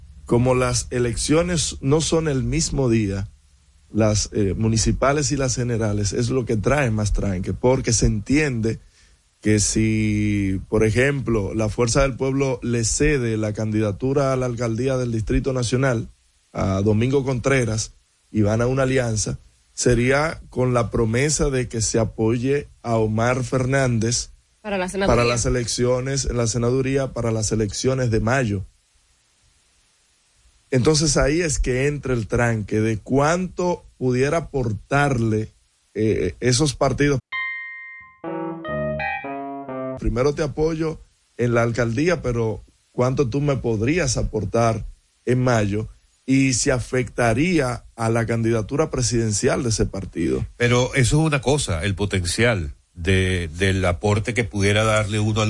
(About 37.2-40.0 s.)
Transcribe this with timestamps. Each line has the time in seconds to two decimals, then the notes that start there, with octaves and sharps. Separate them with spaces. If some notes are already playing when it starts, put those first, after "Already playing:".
37.32 C6 A#6 C7
38.24 E3 F#3
38.65 D2 D#5
38.99 G5 G#5 A#6 B6
39.24 C#3
39.68 C3